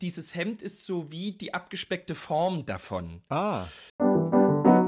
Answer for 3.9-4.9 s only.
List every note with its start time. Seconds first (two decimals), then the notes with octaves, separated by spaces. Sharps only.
4.00 G3 B3 D4
4.15 E3
4.32 G3 B3 D4
4.48 D3
4.64 F#3 B3 D#4 F#4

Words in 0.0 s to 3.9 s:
dieses Hemd ist so wie die abgespeckte Form davon. Ah,